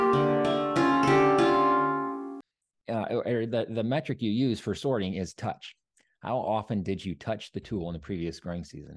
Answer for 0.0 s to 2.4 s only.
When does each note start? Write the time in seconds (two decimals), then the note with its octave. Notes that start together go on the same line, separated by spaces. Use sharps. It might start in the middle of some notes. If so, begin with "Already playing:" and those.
Already playing: A#3 F4 G4
0.13 D3
0.45 A3
0.76 C#4 F4
1.03 D3 G4 A4
1.38 C#4 F4